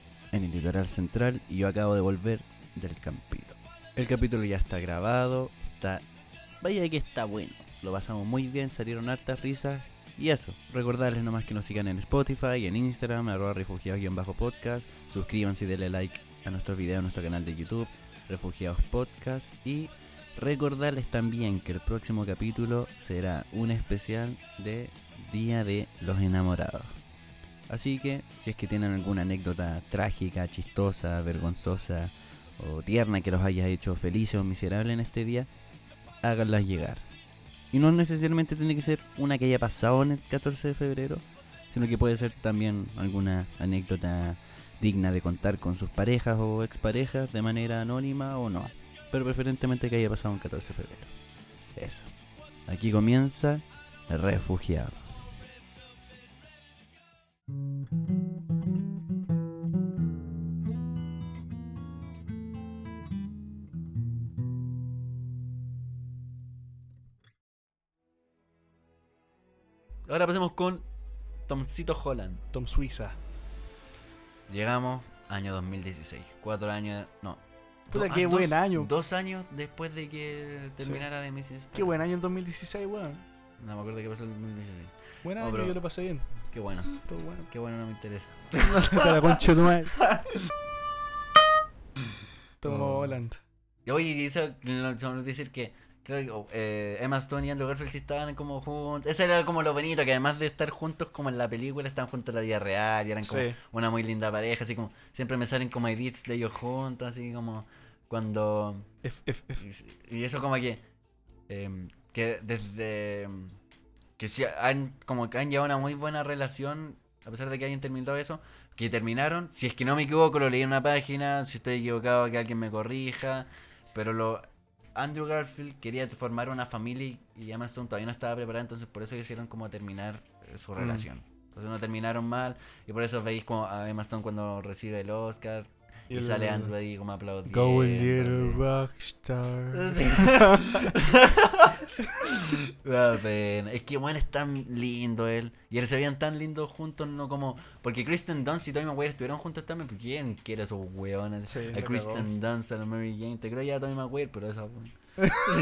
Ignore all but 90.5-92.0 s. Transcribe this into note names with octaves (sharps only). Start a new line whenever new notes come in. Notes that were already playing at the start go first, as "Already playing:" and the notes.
Already playing: D5
D#5